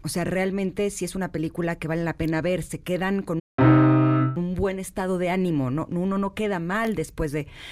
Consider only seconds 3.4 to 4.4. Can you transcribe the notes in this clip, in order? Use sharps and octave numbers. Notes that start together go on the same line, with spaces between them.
C3 D#4